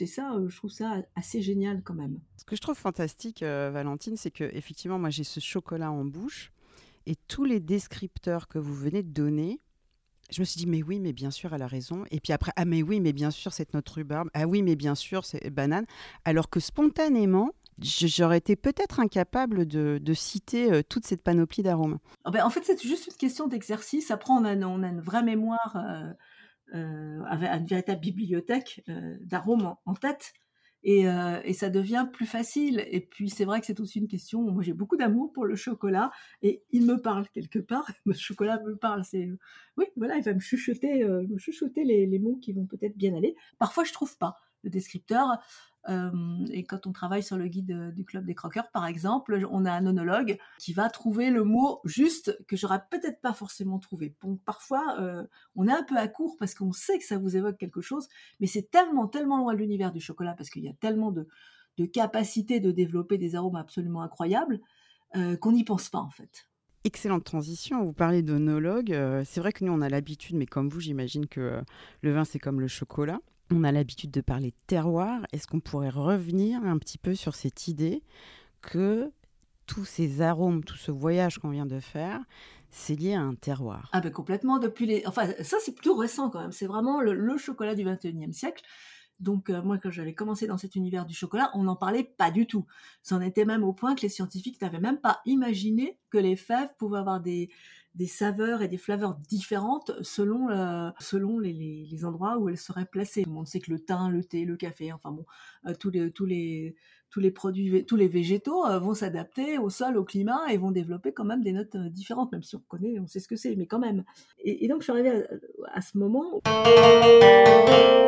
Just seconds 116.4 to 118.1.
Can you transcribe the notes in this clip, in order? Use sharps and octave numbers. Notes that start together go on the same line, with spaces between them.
A3
A#3
A3
A#3
A#3
G3
A3
A#3 C4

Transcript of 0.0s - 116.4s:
Et ça, euh, je trouve ça assez génial quand même. Ce que je trouve fantastique, euh, Valentine, c'est que effectivement, moi j'ai ce chocolat en bouche et tous les descripteurs que vous venez de donner. Je me suis dit, mais oui, mais bien sûr, elle a raison. Et puis après, ah, mais oui, mais bien sûr, c'est notre rhubarbe. Ah oui, mais bien sûr, c'est banane. Alors que spontanément, j'aurais été peut-être incapable de, citer euh, toute cette panoplie d'arômes. Ah ben, en fait, c'est juste une question d'exercice. Après, on a, une vraie mémoire, euh, euh, une véritable bibliothèque d'arômes en, tête. Et, et, ça devient plus facile. Et puis c'est vrai que c'est aussi une question. Moi, j'ai beaucoup d'amour pour le chocolat et il me parle quelque part. Le chocolat me parle. C'est oui, voilà, il va me chuchoter, me chuchoter les, les mots qui vont peut-être bien aller. Parfois, je trouve pas descripteur. Euh, et quand on travaille sur le guide euh, du club des croqueurs, par exemple, on a un onologue qui va trouver le mot juste que j'aurais peut-être pas forcément trouvé. Donc parfois, euh, on est un peu à court parce qu'on sait que ça vous évoque quelque chose, mais c'est tellement, tellement loin de l'univers du chocolat parce qu'il y a tellement de, de capacité de développer des arômes absolument incroyables qu'on n'y pense pas en fait. Excellente transition. Vous parlez d'onologue. c'est vrai que nous, on a l'habitude, mais comme vous, j'imagine que le vin, c'est comme le chocolat. On a l'habitude de parler de terroir. Est-ce qu'on pourrait revenir un petit peu sur cette idée que tous ces arômes, tout ce voyage qu'on vient de faire, c'est lié à un terroir? Ah ben complètement. Depuis les, enfin ça c'est plutôt récent quand même. C'est vraiment le, chocolat du 21e siècle. Donc euh, moi quand j'avais commencé dans cet univers du chocolat, on n'en parlait pas du tout. C'en était même au point que les scientifiques n'avaient même pas imaginé que les fèves pouvaient avoir des, des saveurs et des flaveurs différentes selon euh, selon les, les, les, endroits où elles seraient placées. On sait que le thym, le thé, le café, enfin bon, euh, tous les tous les tous les produits, tous les végétaux euh, vont s'adapter au sol, au climat et vont développer quand même des notes différentes, même si on connaît, on sait ce que c'est, mais quand même. Et, donc je suis arrivée à, ce moment